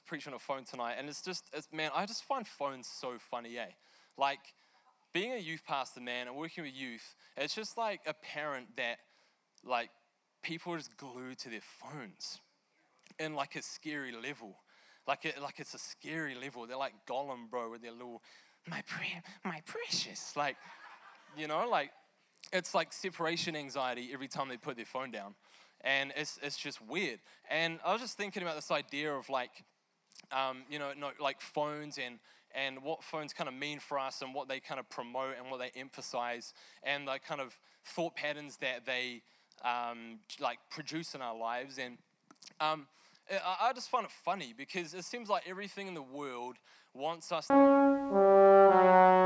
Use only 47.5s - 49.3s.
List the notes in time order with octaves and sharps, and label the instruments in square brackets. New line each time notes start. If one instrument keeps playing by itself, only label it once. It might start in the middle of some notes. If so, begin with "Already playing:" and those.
Already playing: [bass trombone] C#4
G3
F#3